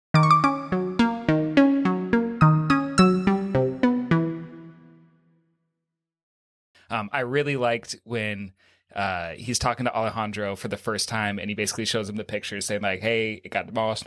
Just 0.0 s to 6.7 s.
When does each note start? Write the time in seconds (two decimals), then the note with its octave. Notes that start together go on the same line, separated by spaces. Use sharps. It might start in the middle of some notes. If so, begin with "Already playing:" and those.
0.14 D#3 D6
0.23 C#6
0.31 D6
0.44 C#4 D6
0.72 F#3
0.99 A#3
1.29 D#3
1.57 C#4
1.85 F#3
2.13 A#3
2.41 D#3 D#6
2.70 C#4 D#6
2.98 F#3 E6
3.27 G3
3.55 C3
3.83 B3
4.11 E3